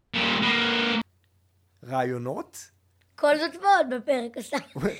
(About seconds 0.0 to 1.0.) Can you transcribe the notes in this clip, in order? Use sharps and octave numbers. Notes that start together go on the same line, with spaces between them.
A#2 G3
A#3 B4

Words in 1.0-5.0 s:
רעיונות? כל זאת ועוד בפרק הסתם.